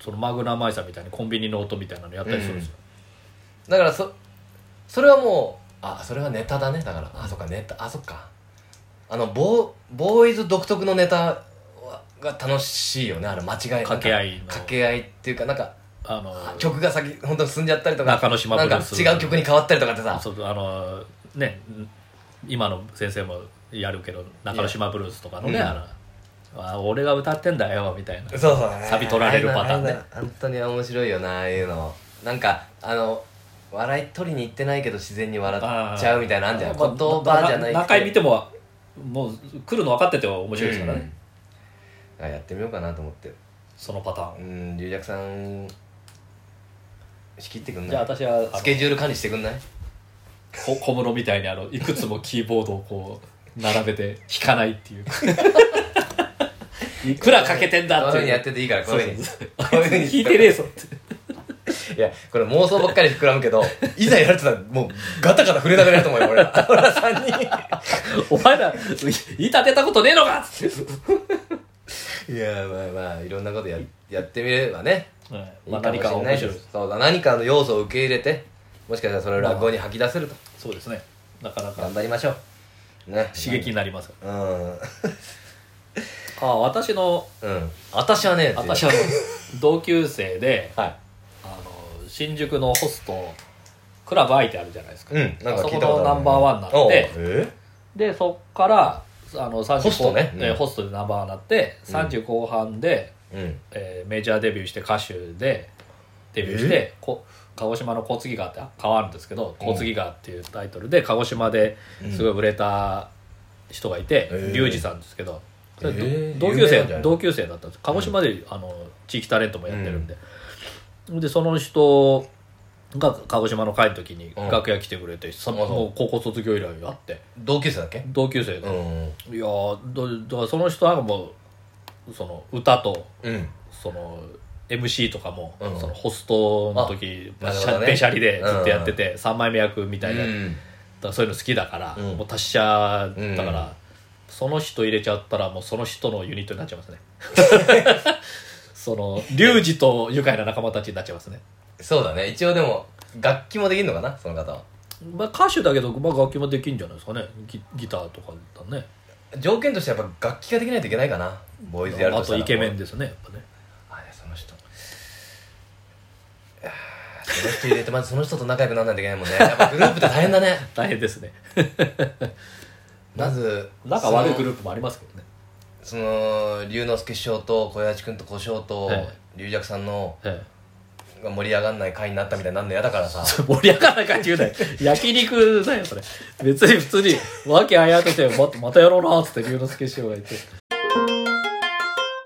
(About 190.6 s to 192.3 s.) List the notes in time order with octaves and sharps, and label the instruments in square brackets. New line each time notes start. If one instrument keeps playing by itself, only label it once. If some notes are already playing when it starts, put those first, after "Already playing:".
[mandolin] F4 [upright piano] A#4
[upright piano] G#4
[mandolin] C5
[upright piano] A#3 A#4
[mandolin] C5
F5
G#4
F4
F5
C5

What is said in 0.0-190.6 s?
そのマグナムアリさんみたいにコンビニの音みたいなのやったりするんですよ、だからそそれはもうあそれはネタだね。だからあそっかネタあそっか。あのボーボーイズ独特のネタはが楽しいよね。あれ間違い掛け合い掛け合いっていうかなんかあの曲が先本当に進んじゃったりとか中之島なんか違う曲に変わったりとかってさ。そうあのね今の先生もやるけど中之島ブルースとかのね、いや。あ俺が歌ってんだよみたいな。そうそうサビ取られるパターンね。本当に面白いよなああいうの。なんかあの笑い取りに行ってないけど自然に笑っちゃうみたいなんじゃん。言まあ葉じゃない何回見てももう来るの分かってて面白いですからね、うん。あやってみようかなと思って。そのパターン。うん龍尺さん仕切ってくんじゃあない私はあのスケジュール管理してくんない？こ小室みたいにあのいくつもキーボードをこう並べて弾かないっていう。いくらかけてんだっていう。こういうふうにやってていいからこういうふうに。そうこういうふうに。弾いてねえぞって。いやこれ妄想ばっかり膨らむけどいざやるとたらもう ガタガタ震えながらやると思うよ俺ら俺ら3人。お前ら言い立てたことねえのかっつって、いやまあまあいろんなことややってみればね。はい。いまあ、いかもしれ何か面白いです。そうだ。何かの要素を受け入れてもしかしたらそれを落語に吐き出せると。そうですね。なかなか。頑張りましょう。ね。刺激になります。ようん。ああ私のうん。私はね私は同級生ではい。あの新宿のホストクラブ相手あるじゃないですか、うん。なんかそこのナンバーワンになってでそっから あの30ホストね。えーうん。ホストでナンバーなってうん。30後半で、うん。えーメジャーデビューして歌手でデビューして、こ鹿児島の小杉川って川あるんですけどうん。小杉川っていうタイトルで鹿児島ですごい売れた人がいてうんリュウジさんですけど、それどへー？同級生有名なんじゃない同級生だったんです。鹿児島で、あの地域タレントもやってるんで、でその人が鹿児島の会の時にうん。楽屋来てくれて、そうもう高校卒業以来あって。同級生だっけ？同級生で、うん。いやーだだからその人はもうその歌とうん。その MC とかも、うん。そのホストの時あなるほどね。べしゃりでずっとやってて、3枚目役みたいな、だうん。からそういうの好きだから、うん。もう達者だから、うん。その人入れちゃったらもうその人のユニットになっちゃいますね。そのリュウジと愉快な仲間たちになっちゃいますねそうだね。一応でも楽器もできるのかな？その方は。まあ、歌手だけど、まあ、楽器もできるんじゃないですかね。ギギターとかだね。条件としてやっぱ楽器ができないといけないかな。ボーイズやるとあとイケメンですねやっぱね。その人。その人入れてまずその人と仲良くならないといけないもんね。やっぱグループって大変だね。大変ですね。まず仲悪いグループもありますけどね。その龍之介師匠と小林君と小翔とえ龍尺さんのえが盛り上がんない会になったみたいになるの嫌だからさ。え 盛り上がらない感じ言うなよ。焼肉だよそれ。別に普通に和気あいあいとしてままたやろうなっつって龍之介師匠が言って。